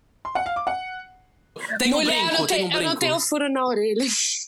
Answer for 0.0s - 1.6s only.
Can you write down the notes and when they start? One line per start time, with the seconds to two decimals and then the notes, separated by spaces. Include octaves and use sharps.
0.25 C6
0.35 F#5
0.46 F5
0.56 D6
0.67 F#5